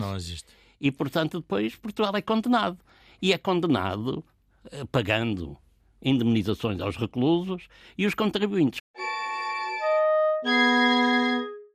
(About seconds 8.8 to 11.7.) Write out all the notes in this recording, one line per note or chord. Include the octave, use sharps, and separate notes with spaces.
F#4 A5 D7
D#5
B3 G#4 G#6 A#6 C7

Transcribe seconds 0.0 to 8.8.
Isso não existe. E, portanto, depois Portugal é condenado. E é condenado eh, pagando indemnizações aos reclusos e os contribuintes